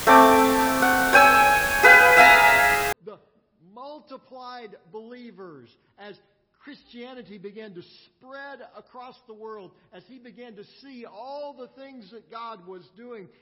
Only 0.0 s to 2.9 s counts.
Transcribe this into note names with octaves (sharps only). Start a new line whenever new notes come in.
A3 C4 D6
F#5
C#5 G5 G#5 E6
G#4 B4 F5 G5
E5 F5 G#5 A#5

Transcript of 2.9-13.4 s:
the multiplied believers, as Christianity began to spread across the world, as he began to see all the things that God was doing,